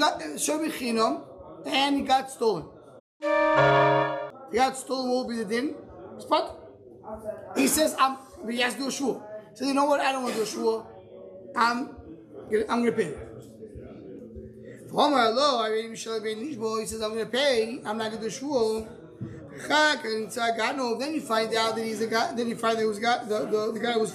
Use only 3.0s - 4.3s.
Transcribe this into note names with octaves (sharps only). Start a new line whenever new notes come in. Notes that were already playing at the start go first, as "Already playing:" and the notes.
D#4 D5
C#3 C#5 E5 F6